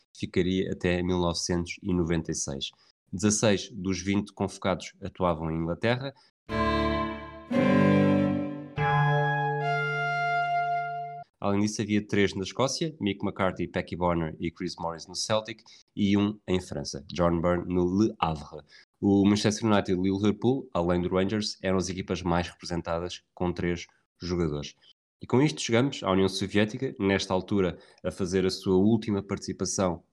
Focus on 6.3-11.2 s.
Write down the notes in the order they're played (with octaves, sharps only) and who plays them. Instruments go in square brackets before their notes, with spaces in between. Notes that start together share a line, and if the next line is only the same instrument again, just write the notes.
[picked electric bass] D2 A2 [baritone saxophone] D3 [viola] E4 [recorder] C6
[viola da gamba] G2 D3 G3 [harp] B3 C#4 C5
[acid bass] D3 [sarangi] G#5
[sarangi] F5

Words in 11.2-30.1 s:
além disso havia três na Escócia, Mick McCarthy, Pecky Bonner e Chris Morris no Celtic, e um em França, John Byrne no Le Havre. O Manchester United e o Liverpool, além do Rangers, eram as equipas mais representadas com três jogadores. E com isto chegamos à União Soviética, nesta altura a fazer a sua última participação